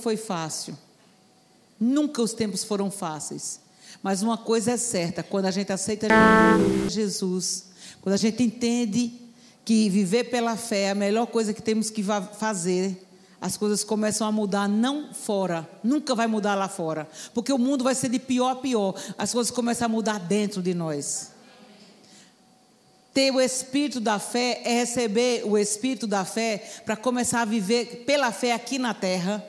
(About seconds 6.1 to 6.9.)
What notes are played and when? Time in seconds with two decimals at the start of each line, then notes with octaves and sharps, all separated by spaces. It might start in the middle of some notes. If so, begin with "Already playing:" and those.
Already playing: E3 G#3 A3
6.19 F#2
6.40 E3 G#3
6.59 C2